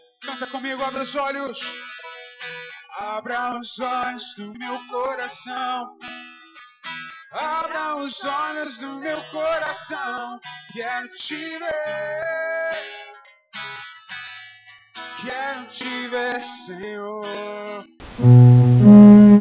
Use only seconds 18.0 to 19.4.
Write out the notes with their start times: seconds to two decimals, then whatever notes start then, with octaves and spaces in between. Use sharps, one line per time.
18.20 B2
18.83 G#3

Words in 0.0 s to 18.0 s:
Canta comigo, abra os olhos. Abra os olhos do meu coração. Abra os olhos do meu coração. Quero te ver. Quero te ver, Senhor.